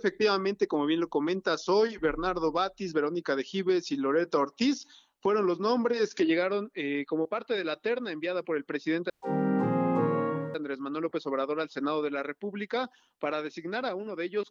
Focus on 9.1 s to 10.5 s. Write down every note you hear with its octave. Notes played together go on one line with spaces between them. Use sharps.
D#3 G3 C4 G4 A#4
A#2 F3 C4 G#4 C5
D#3 A#3 C#4 A#4 C#5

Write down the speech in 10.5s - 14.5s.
Andrés Manuel López Obrador al Senado de la República para designar a uno de ellos